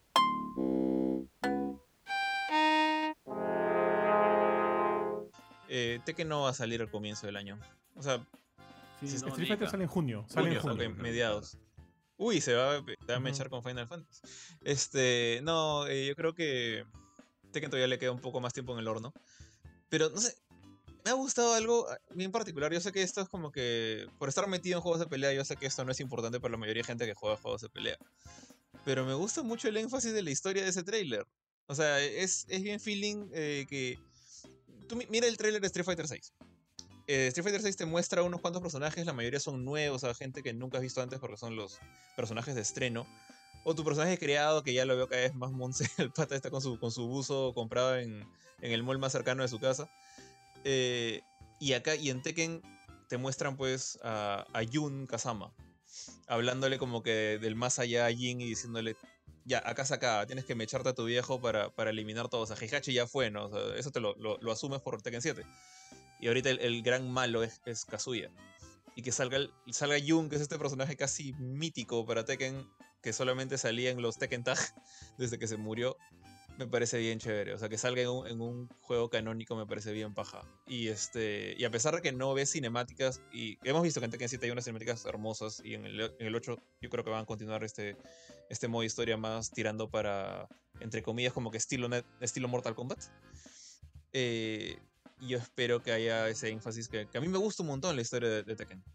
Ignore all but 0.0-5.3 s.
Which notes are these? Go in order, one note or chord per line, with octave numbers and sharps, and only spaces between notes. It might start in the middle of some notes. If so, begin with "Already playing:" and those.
D1 C6
C2
C#2 B3
G5
D#4
F2 G#2 C3 F3 G#3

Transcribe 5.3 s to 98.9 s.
eh, Tekken no va a salir al comienzo del año. O sea, Sí, Sí, no, Street Fighter sale en junio. Sale junio, en junio. mediados. Uy, se va, se va a mechar con Final Fantasy. Este, no, eh, yo creo que Tekken todavía le queda un poco más tiempo en el horno. Pero no sé, me ha gustado algo a mí en particular. Yo sé que esto es como que, por estar metido en juegos de pelea, yo sé que esto no es importante para la mayoría de gente que juega juegos de pelea. Pero me gusta mucho el énfasis de la historia de ese tráiler. O sea, es, es bien feeling eh, que... Tú mi- mira el tráiler de Street Fighter 6. Eh, Street Fighter 6 te muestra unos cuantos personajes, la mayoría son nuevos, a gente que nunca has visto antes porque son los personajes de estreno. O tu personaje creado, que ya lo veo cada vez más monce, el pata está con su, con su buzo comprado en, en el mall más cercano de su casa. Eh, y acá, y en Tekken, te muestran pues a, a Jun Kazama, hablándole como que del más allá a Jin y diciéndole, ya, acá acaba, tienes que mecharte a tu viejo para, para eliminar todos. O sea, Heihachi ya fue, ¿no? Eso te lo, lo, lo asumes por Tekken 7. Y ahorita el, el gran malo es, es Kazuya. Y que salga, salga Jun, que es este personaje casi mítico para Tekken, que solamente salía en los Tekken Tag desde que se murió, me parece bien chévere. O sea, que salga en un, juego canónico me parece bien paja. Y este y a pesar de que no ves cinemáticas, y hemos visto que en Tekken 7 hay unas cinemáticas hermosas, y en el, en el 8 yo creo que van a continuar este, este modo historia más tirando para, entre comillas, como que estilo, estilo Mortal Kombat. Eh, y yo espero que haya ese énfasis que, que a mí me gusta un montón la historia de, Tekken.